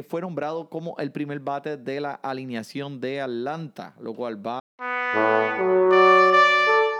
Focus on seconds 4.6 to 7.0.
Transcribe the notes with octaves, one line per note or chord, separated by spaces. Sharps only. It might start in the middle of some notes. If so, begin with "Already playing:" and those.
B3
A2
F#3
D5
D5
A4